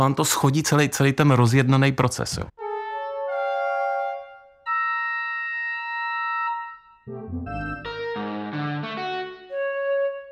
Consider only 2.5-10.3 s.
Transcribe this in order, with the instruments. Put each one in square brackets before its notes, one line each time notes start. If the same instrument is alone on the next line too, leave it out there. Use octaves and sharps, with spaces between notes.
[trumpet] G#4 [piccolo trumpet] A4
[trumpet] C#5 [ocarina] A5
[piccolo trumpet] F5 [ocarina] G5
[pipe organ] A#5 E6
[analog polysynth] B2 A3 G4
F2 B3
G#1 D4 F5 E6 G6 E7
[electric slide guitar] A#4
G#2
D3
A3
F#4
[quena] C#5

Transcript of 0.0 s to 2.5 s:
vám to schodí celý, celý ten rozjednaný proces. Jo.